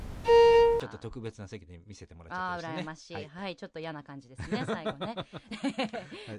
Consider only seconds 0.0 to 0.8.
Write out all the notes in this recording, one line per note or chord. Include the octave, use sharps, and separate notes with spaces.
A#4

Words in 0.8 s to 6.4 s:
ちょっと特別な席で見せてもらっちゃったりしてね。羨ましい、ははい。い、ちょっと嫌な感じですね 最後ね、い。